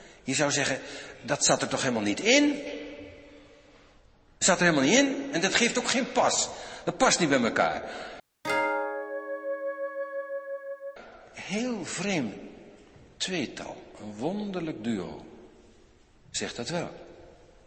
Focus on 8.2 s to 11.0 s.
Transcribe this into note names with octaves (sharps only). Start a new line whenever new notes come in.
D#4 G#4 C#5 F5